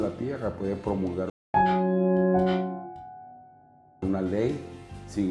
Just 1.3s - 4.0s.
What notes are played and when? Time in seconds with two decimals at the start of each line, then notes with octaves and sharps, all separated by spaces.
1.54 F#3 C#4 F4 G#5
2.34 F#5